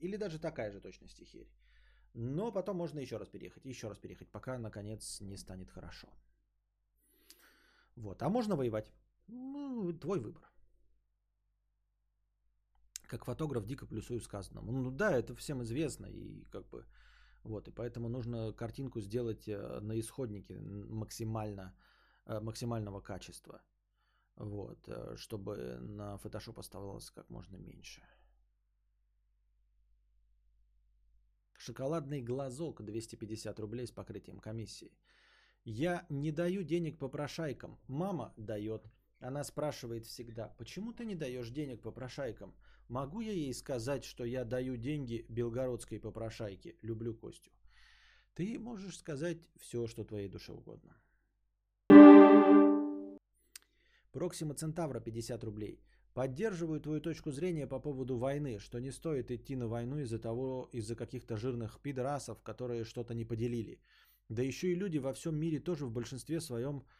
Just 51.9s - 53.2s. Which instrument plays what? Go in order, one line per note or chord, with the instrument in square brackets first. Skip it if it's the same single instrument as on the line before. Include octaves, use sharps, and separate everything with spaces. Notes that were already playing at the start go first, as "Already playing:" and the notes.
Already playing: [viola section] G#3 D4 G4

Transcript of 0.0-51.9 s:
Или даже такая же точности херь. Но потом можно еще раз переехать, еще раз переехать, пока, наконец, не станет хорошо. Вот. А можно воевать? Ну, твой выбор. Как фотограф дико плюсую сказанному. Ну да, это всем известно. И как бы вот, и поэтому нужно картинку сделать э, на исходнике максимально, э, максимального качества. Вот, э, чтобы на Photoshop оставалось как можно меньше. Шоколадный глазок 250 рублей с покрытием комиссии. Я не даю денег попрошайкам. Мама дает. Она спрашивает всегда, почему ты не даешь денег попрошайкам? Могу я ей сказать, что я даю деньги белгородской попрошайке? Люблю Костю. Ты можешь сказать все, что твоей душе угодно.